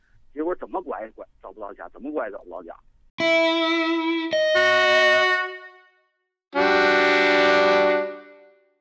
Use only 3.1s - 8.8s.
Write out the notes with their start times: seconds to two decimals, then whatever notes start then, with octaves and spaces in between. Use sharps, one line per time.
3.20 E4
4.33 D#5
4.56 F#4
6.56 G3 D4 F#4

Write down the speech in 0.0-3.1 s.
结果怎么拐也拐找不到家，怎么拐找不到家。